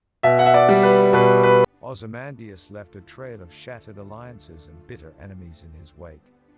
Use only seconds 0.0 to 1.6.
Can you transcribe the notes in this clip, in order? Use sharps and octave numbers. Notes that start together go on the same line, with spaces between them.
B2 E5
F#5
E5
D5
G3
B4
B2 B4
B4